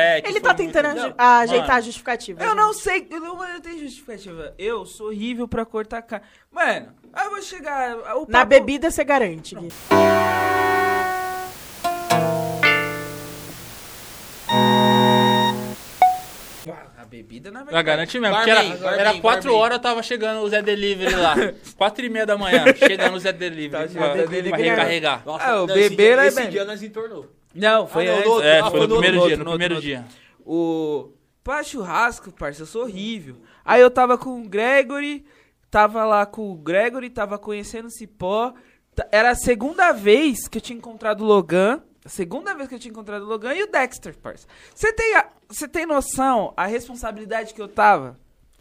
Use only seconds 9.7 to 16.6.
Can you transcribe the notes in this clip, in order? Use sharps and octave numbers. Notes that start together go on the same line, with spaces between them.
G2 E4 F#4
F4
A#2 E3 F4
D4 A4 F5
B2 G#3 A#5
F#5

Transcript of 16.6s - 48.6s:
pá, a bebida na Eu verdade. garanti mesmo, Barman, porque era, barman, era quatro barman. horas, eu tava chegando o Zé Delivery lá. Quatro e meia da manhã, chegando o Zé Delivery. Tá pra, Delivery. pra recarregar. Nossa, Ah, o bebê dia- era Esse bem- dia nós entornou. Não, foi Ah, não, antes. no outro. É, Ah, foi no primeiro dia, no primeiro dia. O. Pra churrasco, parça, eu sou horrível. Aí eu tava com o Gregory, tava lá com o Gregory, tava conhecendo o Cipó. Era a segunda vez que eu tinha encontrado o Logan. A segunda vez que eu tinha encontrado o Logan e o Dexter, parça. Você tem, a- você tem noção a responsabilidade que eu tava?